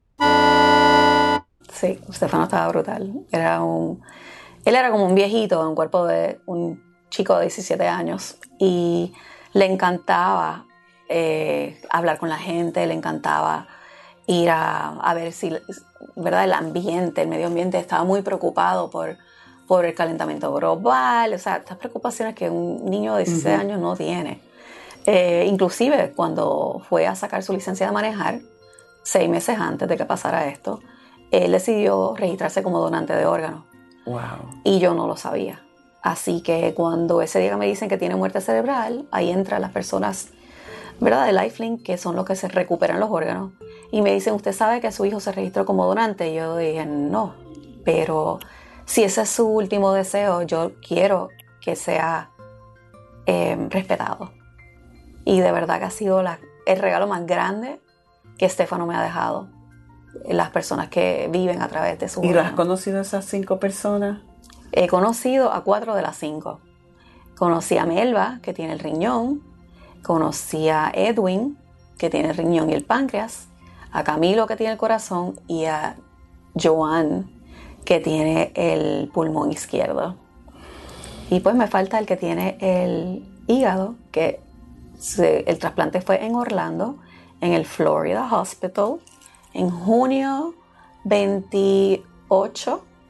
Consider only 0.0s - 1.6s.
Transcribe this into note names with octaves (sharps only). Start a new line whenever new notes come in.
F2 D4 B5